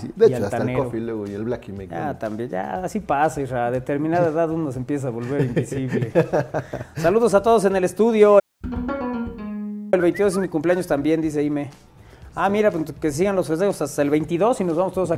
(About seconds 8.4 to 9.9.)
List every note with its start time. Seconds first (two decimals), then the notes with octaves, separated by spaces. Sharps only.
8.64 B3
8.72 A#3
8.76 B3
8.88 C#4
9.01 B3
9.13 A#3
9.26 A#3
9.38 G#3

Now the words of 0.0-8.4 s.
sí, sí. De y hecho, hasta el altanero. coffee luego y el ignora. Ya, también, ya, así pasa, Isra. A determinada edad uno se empieza a volver invisible. Saludos a todos en el estudio.